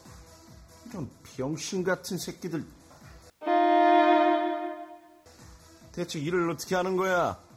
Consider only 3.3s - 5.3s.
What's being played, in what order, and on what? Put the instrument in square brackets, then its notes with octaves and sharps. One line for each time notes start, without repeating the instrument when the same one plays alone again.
[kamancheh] D#4 F4